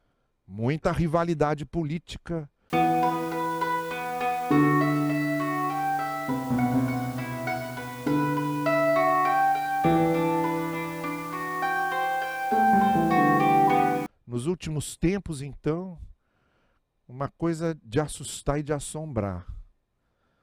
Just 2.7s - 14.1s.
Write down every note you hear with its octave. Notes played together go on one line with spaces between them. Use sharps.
E3 B3
B4
B4
B4
B3
B3
D3 F#4
E5
E5
F#4
G5
E5
C3 B4
B2
F#5
C3
F#5
E4
F#5
B4
D3 B4
B4
E5
F#4
G5
G5
E3 D4
D4
B4
D4
D4
F#4
G5
C5
G5
A3 G5
G3
C5
E3
F#4
D3
G4
B3